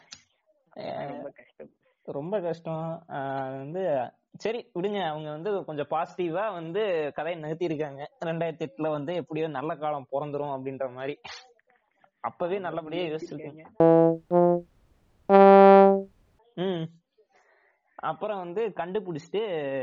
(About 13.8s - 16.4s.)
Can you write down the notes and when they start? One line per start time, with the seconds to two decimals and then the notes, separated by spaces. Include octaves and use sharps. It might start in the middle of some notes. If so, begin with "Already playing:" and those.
Already playing: E3
14.31 F3
15.30 G3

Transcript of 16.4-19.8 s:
ம். அப்புறம் வந்து கண்டுபிடிச்சிட்டு